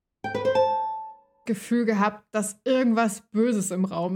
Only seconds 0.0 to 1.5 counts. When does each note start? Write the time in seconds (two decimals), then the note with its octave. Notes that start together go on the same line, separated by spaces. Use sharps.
0.24 G5
0.35 B4
0.45 C5
0.55 A5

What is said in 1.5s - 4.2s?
Gefühl gehabt, dass irgendwas Böses im Raum